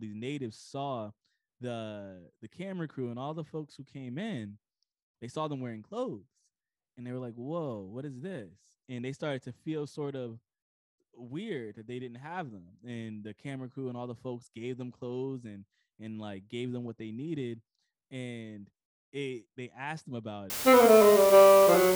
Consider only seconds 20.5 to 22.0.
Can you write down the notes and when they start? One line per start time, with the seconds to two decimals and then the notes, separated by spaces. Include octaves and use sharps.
20.66 C4
20.73 B3
20.80 A#3
20.88 A3
21.02 G#3
21.16 G3
21.31 G3
21.68 F3
21.75 F#3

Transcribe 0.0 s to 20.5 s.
these natives saw the the camera crew and all the folks who came in, they saw them wearing clothes and they were like, whoa, what is this? And they started to feel sort of weird that they didn't have them. And the camera crew and all the folks gave them clothes and and like gave them what they needed. And it they asked them about